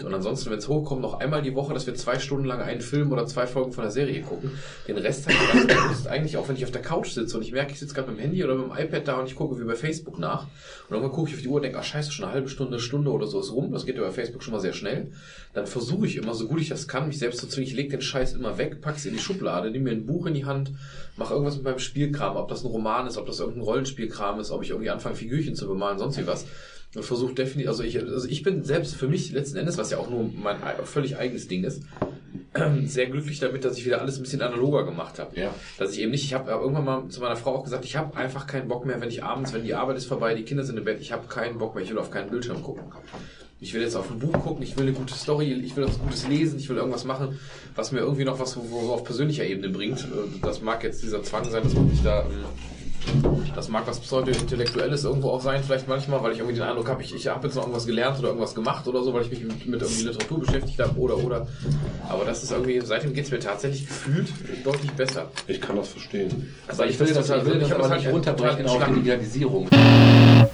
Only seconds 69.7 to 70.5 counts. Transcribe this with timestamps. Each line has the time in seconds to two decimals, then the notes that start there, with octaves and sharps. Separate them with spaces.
69.73 A#2 C#4